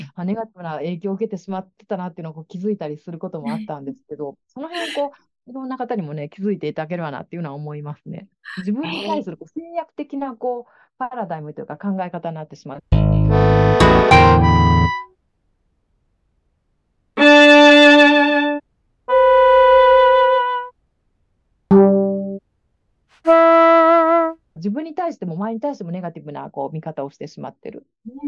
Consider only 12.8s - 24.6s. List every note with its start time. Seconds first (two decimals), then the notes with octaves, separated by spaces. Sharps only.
12.92 G#1
13.27 A3 B3
13.80 A1 E2 G3 G#3 F#4
14.11 E2 A2 D3 A#4 C5 G5
14.42 B5
17.18 D4 A5
19.10 B4 C5
21.71 G3
23.26 E4